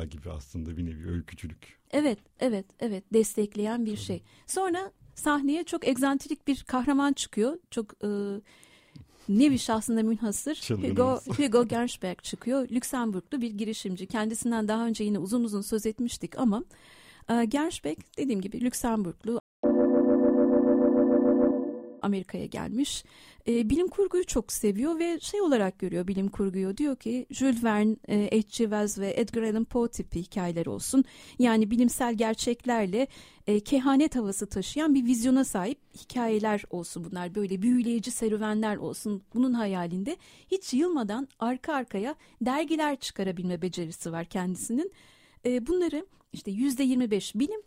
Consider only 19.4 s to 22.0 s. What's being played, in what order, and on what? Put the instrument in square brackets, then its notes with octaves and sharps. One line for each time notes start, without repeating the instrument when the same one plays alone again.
[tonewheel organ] A#3 C4 D4 F4 B4 D5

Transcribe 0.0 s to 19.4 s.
gibi aslında bir nevi öykücülük. Evet, evet, evet destekleyen bir Tabii. şey. Sonra sahneye çok egzantrik bir kahraman çıkıyor. Çok e, nevi şahsında münhasır Hugo, Hugo Gernsback çıkıyor. Lüksemburglu bir girişimci. Kendisinden daha önce yine uzun uzun söz etmiştik ama e, dediğim gibi Lüksemburglu